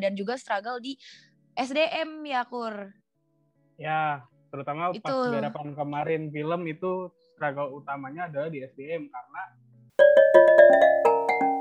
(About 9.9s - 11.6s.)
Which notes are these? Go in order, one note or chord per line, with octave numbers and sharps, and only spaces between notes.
C#5 D5
C#5 D#5
F4 C#5 D#5
D#5
D5 E5
C#4 E5
D#5 F5
A#4 G#5 A#5
F#5 G#5
C#4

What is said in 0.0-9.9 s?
Dan juga struggle di SDM ya kur. Ya terutama itu. pas garapan kemarin film itu struggle utamanya adalah di SDM karena